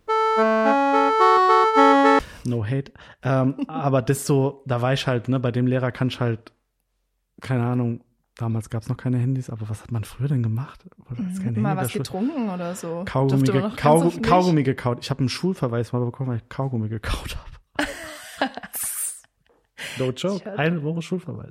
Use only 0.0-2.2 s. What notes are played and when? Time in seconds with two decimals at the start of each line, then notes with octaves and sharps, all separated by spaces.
0.09 A4
0.37 A3
0.65 C#4
0.93 A4
1.20 F#4
1.49 A4
1.77 C#4
2.04 A4